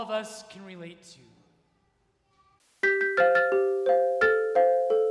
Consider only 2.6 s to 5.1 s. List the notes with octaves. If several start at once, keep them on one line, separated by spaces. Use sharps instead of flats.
G4 G6 B6
G6 B6
C5 F5 F6 A6
F6 A6
G4
C5 F5
A4 F6 A6
C5 F5
A4